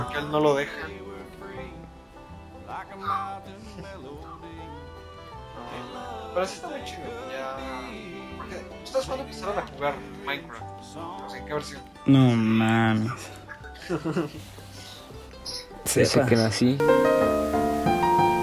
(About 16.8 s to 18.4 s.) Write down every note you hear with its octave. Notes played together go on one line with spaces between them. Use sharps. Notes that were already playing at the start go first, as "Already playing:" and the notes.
Already playing: D3 A#4
C4 C5
D#5
D2 D#5
D2 F5
F3 G5
A#5
F3 G5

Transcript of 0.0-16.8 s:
Porque él no lo deja. Pero sí está muy chido. Ya. Porque ustedes cuando empezaron a jugar Minecraft. No sé qué versión. No mames. Desde Sepa. que nací.